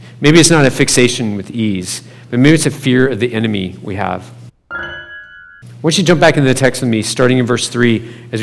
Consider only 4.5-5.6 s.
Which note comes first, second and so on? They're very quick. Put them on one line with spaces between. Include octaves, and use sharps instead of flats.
F6 G#6 F#6 F#7